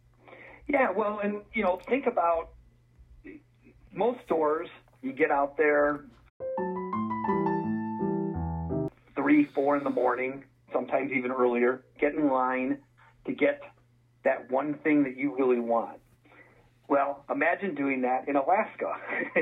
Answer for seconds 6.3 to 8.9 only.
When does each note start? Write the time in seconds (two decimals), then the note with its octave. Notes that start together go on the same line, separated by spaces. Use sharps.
6.40 C5
6.57 F#3 A5
6.76 B5
6.92 A2 C6
7.10 B5
7.24 A5
7.28 E3 G3 B5
7.46 A5
7.63 A2
7.99 E3 G3
8.34 E2
8.70 C3 D#3